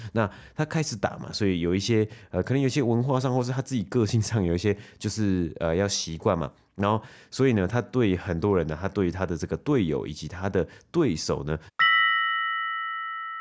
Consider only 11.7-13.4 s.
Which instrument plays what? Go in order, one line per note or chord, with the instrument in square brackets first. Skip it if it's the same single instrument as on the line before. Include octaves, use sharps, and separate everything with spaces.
[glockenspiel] E6 A#6 B6 F#7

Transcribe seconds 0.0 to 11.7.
那他开始打嘛，所以有一些呃，可能有些文化上或是他自己个性上有一些就是呃要习惯嘛。然后所以呢，他对很多人呢，他对于他的这个队友以及他的对手呢。